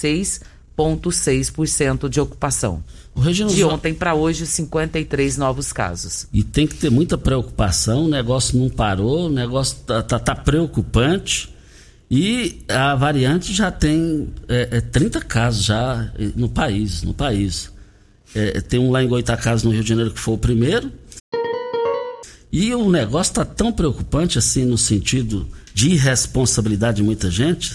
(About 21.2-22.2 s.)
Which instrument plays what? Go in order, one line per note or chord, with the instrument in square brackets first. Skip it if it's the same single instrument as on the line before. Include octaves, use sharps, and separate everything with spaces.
[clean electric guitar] A#4
A#4
B4
A#4
C#5
B4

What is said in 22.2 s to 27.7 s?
E o negócio está tão preocupante assim no sentido de irresponsabilidade de muita gente.